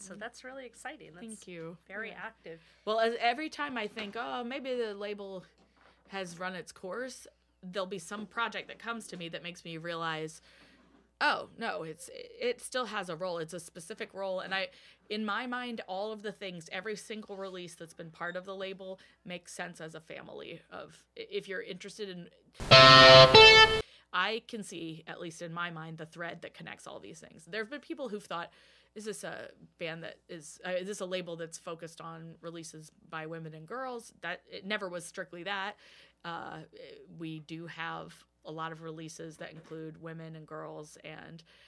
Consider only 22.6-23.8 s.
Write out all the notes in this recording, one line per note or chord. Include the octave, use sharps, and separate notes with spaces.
C5 E5
A4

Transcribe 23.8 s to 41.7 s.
I can see at least in my mind the thread that connects all these things. There have been people who've thought is this a band that is uh, is this a label that's focused on releases by women and girls that it never was strictly that uh, we do have a lot of releases that include women and girls and